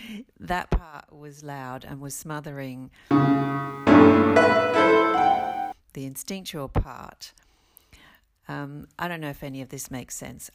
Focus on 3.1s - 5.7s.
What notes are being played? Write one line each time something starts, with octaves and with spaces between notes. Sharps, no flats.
C#3
G2 A#2 A3 C#4 E4
B4 E5
E4 A4 C5
F#5 G5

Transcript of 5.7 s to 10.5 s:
the instinctual part. Um, I don't know if any of this makes sense.